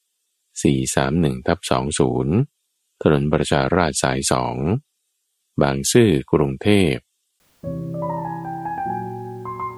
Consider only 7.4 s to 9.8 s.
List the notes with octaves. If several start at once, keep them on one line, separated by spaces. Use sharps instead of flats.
C3 E3 C#5
D5
B5
A#5
A5
G#5
G5
G#5
G5
A#2 F#3 G#5
C6
C6